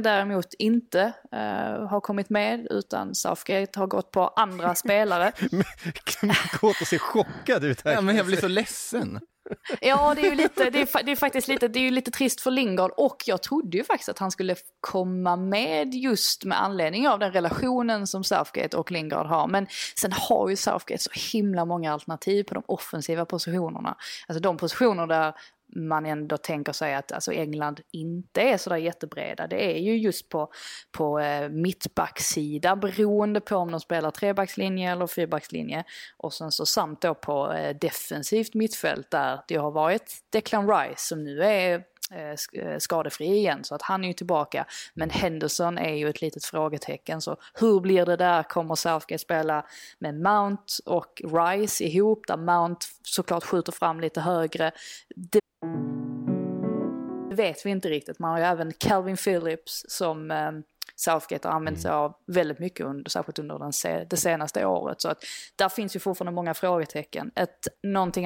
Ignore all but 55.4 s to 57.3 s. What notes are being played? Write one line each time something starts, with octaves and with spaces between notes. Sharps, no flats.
E3
B2 D3
D3 F#3
F#3 A3
D4
C4 E4
F#4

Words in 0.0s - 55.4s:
däremot inte eh, ha kommit med utan Southgate har gått på andra spelare. Kåta ser chockad ut här. Ja, men jag blir så ledsen. Ja, det är ju lite, det är, det är faktiskt lite, det är ju lite trist för Lingard och jag trodde ju faktiskt att han skulle komma med just med anledning av den relationen som Southgate och Lingard har. Men sen har ju Southgate så himla många alternativ på de offensiva positionerna. Alltså de positioner där man ändå tänker sig att alltså England inte är sådär jättebreda. Det är ju just på, på eh, mittbacksida beroende på om de spelar trebackslinje eller fyrbackslinje. Och sen så samt då på eh, defensivt mittfält där det har varit Declan Rice som nu är skadefri igen så att han är ju tillbaka. Men Henderson är ju ett litet frågetecken så hur blir det där? Kommer Southgate spela med Mount och Rice ihop där Mount såklart skjuter fram lite högre? Det